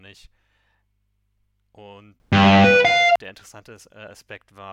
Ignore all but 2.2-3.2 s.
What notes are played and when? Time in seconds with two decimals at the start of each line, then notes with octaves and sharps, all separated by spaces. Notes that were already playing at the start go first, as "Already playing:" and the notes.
2.32 G2
2.64 B4
2.85 F5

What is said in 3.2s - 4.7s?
der interessante äh, Aspekt war